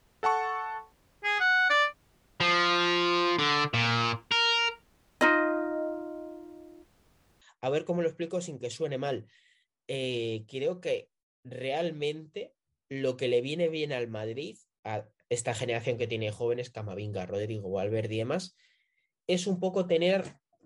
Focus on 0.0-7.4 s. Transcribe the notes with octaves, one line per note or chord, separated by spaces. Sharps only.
A4 F#5 A5 C#6
G#4
F#5
D5
F3
D3
A#2
A#4
D#4 F4 D#5